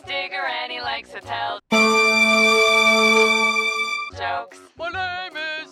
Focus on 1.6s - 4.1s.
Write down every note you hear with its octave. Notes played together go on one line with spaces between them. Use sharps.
A3 D6